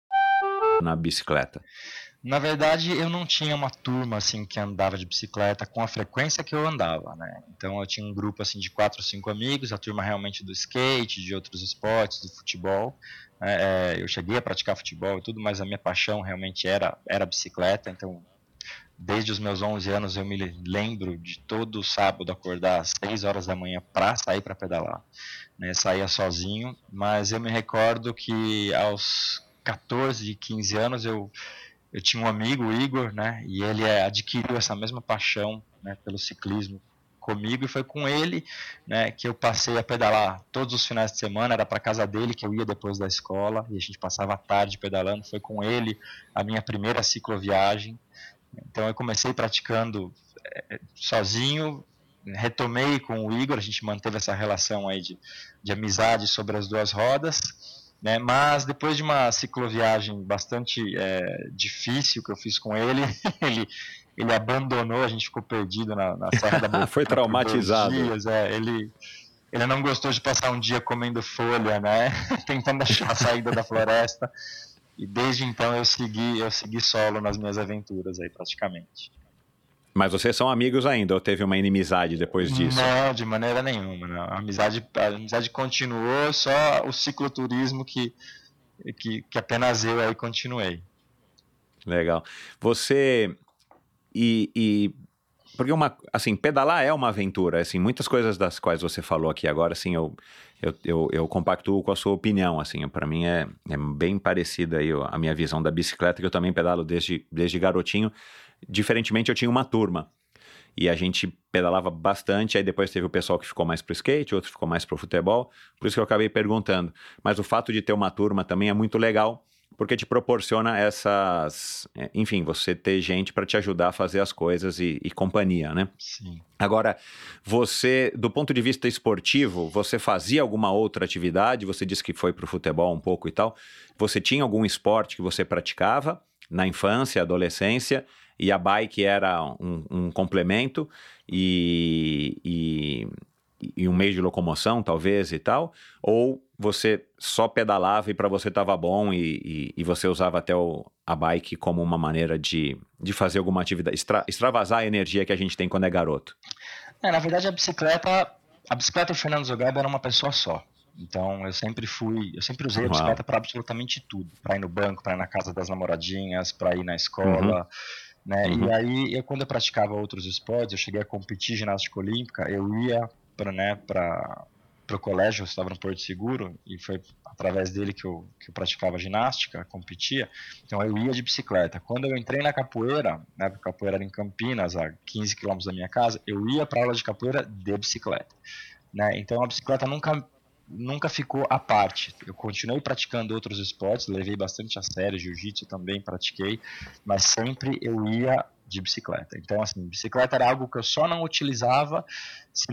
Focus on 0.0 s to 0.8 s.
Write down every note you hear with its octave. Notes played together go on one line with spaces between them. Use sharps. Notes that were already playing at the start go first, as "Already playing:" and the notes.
G5
G4
A4